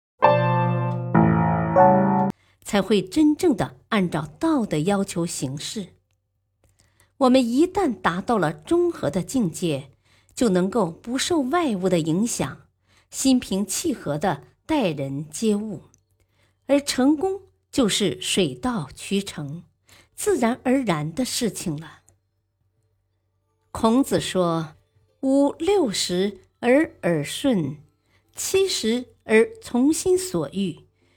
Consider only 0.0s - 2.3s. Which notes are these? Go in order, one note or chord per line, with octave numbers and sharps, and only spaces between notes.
B2 F3 C5 D5 A5
A1 F2 E3
C#3 G3 C#5 F#5 A5